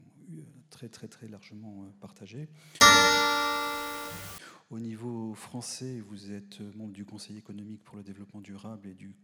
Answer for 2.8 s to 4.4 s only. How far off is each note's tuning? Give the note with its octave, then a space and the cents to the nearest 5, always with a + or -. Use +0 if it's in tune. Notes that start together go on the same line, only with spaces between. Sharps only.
D4 -10 A#4 -5